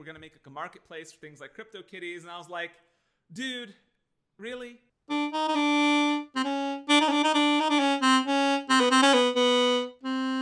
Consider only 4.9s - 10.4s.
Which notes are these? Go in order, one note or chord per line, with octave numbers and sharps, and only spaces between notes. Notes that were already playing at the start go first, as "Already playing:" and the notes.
D4
D#4
D#4
D4
C4
C#4
D4
D#4
C#4
D4
D#4
D4
D#4
D4
C#4
C4
C#4
C4
B3
C4
C#4
B3
B3
C4